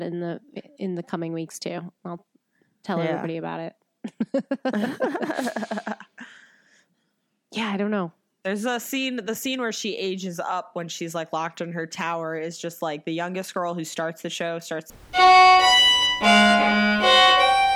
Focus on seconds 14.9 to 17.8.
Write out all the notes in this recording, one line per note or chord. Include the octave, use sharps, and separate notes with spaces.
F#4
B5
G#3 F5
G#3
F#4 C5
G5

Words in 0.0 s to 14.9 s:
in the in the coming weeks too. I'll tell Yeah. everybody about it. yeah, I don't know. There's a scene, the scene where she ages up when she's like locked in her tower is just like the youngest girl who starts the show starts